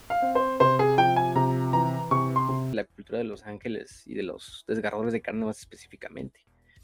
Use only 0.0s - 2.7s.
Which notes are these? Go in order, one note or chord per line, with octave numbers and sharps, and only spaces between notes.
F5
C4
C5
C3 C5
G#4
F3 G5
G#5
C3 A#5
E3 A#5
C3 C#6
C6
C3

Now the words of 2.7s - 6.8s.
la cultura de los ángeles y de los desgarradores de carne más específicamente.